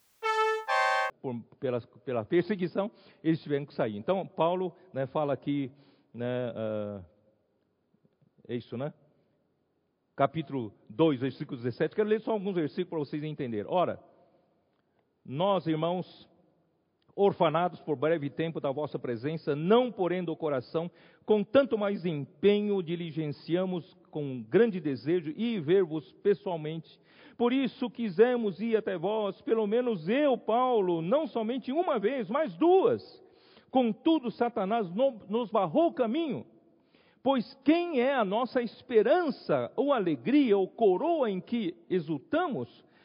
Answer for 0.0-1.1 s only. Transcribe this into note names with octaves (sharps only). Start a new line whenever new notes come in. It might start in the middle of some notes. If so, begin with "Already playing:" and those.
A4
C5 C#5 D#5 G5 A5 C6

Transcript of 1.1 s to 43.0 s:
Por, pela, pela perseguição, eles tiveram que sair. Então, Paulo né, fala aqui, né, uh, é isso, né? Capítulo 2, versículo 17. Quero ler só alguns versículos para vocês entenderem. Ora, nós, irmãos, orfanados por breve tempo da vossa presença, não porém do coração, com tanto mais empenho diligenciamos com grande desejo ir ver-vos pessoalmente. Por isso quisemos ir até vós, pelo menos eu, Paulo, não somente uma vez, mas duas. Contudo, Satanás nos barrou o caminho. Pois quem é a nossa esperança, ou alegria, ou coroa em que exultamos?